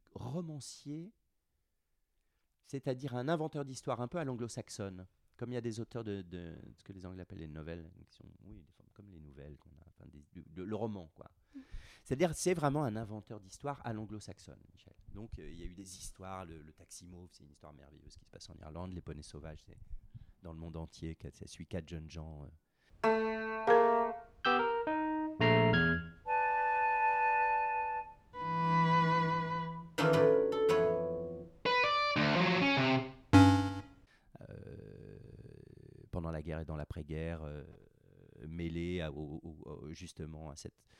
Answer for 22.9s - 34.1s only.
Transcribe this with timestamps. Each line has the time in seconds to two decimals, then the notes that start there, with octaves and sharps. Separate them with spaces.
23.04 A3
23.67 A#3 G#4 A#4
24.45 B3 G4 E6 G6
24.59 A#4
24.87 D#4
25.40 A#1 A3 A#5 C7
25.72 E2 F6 G#6
26.25 B4 D5 G#5 A5
28.38 E3 B4
29.98 D#3 E3 A#3 C#4 D4 F4
30.13 A2 F#3 B4 D5
30.52 A4
30.69 F2 E3 B3 C#5
31.66 B4
31.84 D5
32.17 D2
32.36 F3 F#3
32.61 C#4
32.77 C3
33.33 G2 C#4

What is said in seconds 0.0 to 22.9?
romanciers, c'est-à-dire un inventeur d'histoire un peu à l'anglo-saxonne. Comme il y a des auteurs de, de ce que les Anglais appellent les nouvelles, qui sont, oui, des formes comme les nouvelles qu'on a, enfin, des- de- de- le roman, quoi. C'est-à-dire, c'est vraiment un inventeur d'histoire à l'anglo-saxonne, Michel. Donc, euh, il y a eu des histoires. Le, le taxi mauve, c'est une histoire merveilleuse qui se passe en Irlande. Les poneys sauvages, dans le monde entier. Ça suit quatre jeunes gens euh,